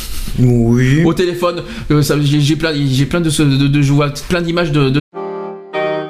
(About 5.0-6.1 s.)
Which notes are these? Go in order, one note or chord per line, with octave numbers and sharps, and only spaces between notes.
F3 G#3 D4 G4
D#3 F#3 D#4 G4 D#5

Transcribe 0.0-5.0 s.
Oui. au téléphone. Euh, j'ai, plein, j'ai plein de, ce- de, de- je vois plein d'images de, de